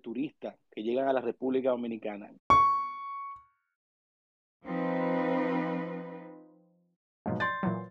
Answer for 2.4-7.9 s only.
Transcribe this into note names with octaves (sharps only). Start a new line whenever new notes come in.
C#6
F3 C4 D#4 B4
G#2 B2 F3 F#3
D5 C6 G6 A6
A#2 E3 F#3